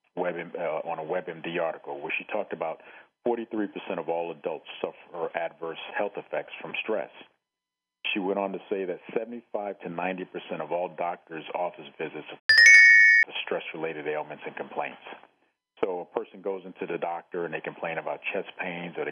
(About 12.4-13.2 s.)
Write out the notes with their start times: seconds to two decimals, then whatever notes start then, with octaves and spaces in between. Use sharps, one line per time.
12.49 A6
12.58 A#6
12.66 C#7
12.74 A6